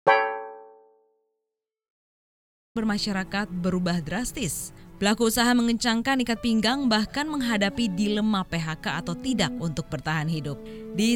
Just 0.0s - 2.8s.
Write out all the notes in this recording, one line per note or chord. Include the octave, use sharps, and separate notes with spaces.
A4 C#5 G5 B5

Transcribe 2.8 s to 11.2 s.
bermasyarakat berubah drastis. Pelaku usaha mengencangkan ikat pinggang bahkan menghadapi dilema PHK atau tidak untuk bertahan hidup. Di